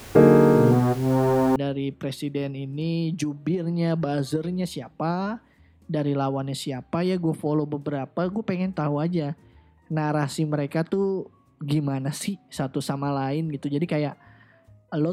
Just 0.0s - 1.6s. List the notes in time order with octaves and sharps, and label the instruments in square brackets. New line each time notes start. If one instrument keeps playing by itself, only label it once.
[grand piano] D3 F#3 A#3 D#4 G#4
[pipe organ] B2
C3